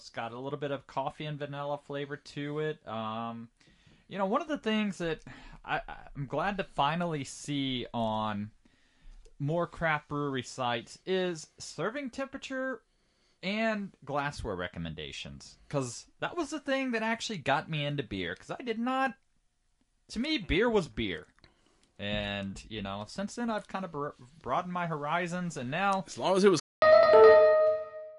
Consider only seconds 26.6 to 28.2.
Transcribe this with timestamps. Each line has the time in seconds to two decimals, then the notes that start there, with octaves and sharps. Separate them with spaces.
26.82 D#5
26.93 E5
27.03 D#5
27.13 A4
27.24 D#5